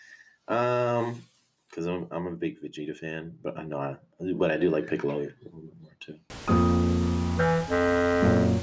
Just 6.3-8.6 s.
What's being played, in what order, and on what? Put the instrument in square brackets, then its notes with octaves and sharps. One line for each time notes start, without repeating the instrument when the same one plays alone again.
[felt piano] F2 A#3 D#6
[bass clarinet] E3 [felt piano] G#5 F6 G6
[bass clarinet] F2
[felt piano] F#2 A#2